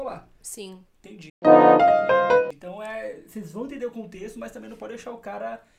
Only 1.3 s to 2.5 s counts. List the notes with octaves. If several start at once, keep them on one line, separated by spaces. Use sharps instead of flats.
D3 F3 B3 D#4 D#5
F5
D#5
C5
B4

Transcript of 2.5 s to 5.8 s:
Então, é, vocês vão entender o contexto, mas também não pode deixar o cara